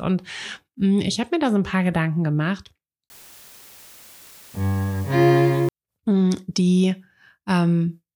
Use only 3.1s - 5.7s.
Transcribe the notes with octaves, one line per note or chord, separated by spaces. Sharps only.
G2
C#3 F4